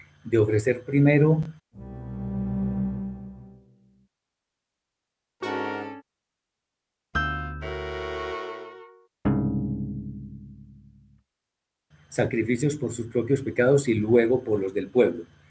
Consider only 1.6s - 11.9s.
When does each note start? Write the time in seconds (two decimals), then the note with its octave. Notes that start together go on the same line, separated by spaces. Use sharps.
1.75 C2 B2 G3
5.42 G#2 C#4 D4 F#4 A4 A#4
7.15 D2 B3 F4 E6 G6
7.63 A2 F#4 A#4
9.25 C2 G#2 C#3